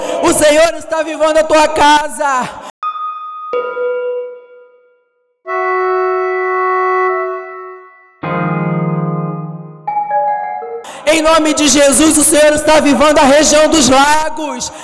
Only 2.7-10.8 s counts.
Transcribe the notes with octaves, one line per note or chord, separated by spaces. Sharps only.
D#6
B4
F#4 E5
D#3 F3 G#3 G#4
G#5
D5
F#5
F#5
A#4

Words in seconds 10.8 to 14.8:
Em nome de Jesus, o Senhor está avivando a região dos lagos.